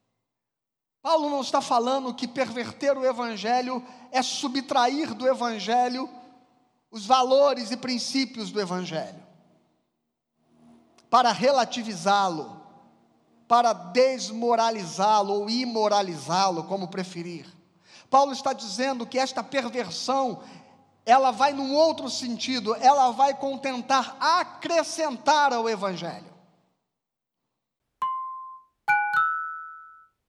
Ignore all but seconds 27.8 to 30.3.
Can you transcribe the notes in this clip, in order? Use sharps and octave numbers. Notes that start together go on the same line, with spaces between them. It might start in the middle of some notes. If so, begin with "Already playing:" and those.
C6
G#5 F#6 D7
E6 F#6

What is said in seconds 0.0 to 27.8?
Paulo não está falando que perverter o evangelho é subtrair do evangelho os valores e princípios do evangelho, para relativizá-lo para desmoralizá-lo ou imoralizá-lo, como preferir. Paulo está dizendo que esta perversão, ela vai num outro sentido, ela vai contentar acrescentar ao evangelho.